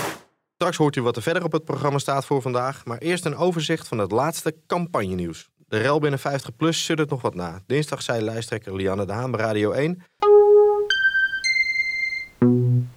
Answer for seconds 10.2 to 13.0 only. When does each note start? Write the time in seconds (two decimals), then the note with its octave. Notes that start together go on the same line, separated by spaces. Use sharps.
10.22 G#4
10.90 G6
11.44 C7
12.42 B2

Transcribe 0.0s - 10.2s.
Straks hoort u wat er verder op het programma staat voor vandaag. Maar eerst een overzicht van het laatste campagnenieuws. De rel binnen 50PLUS het nog wat na. Dinsdag zei lijsttrekker Lianne de Haan bij Radio 1...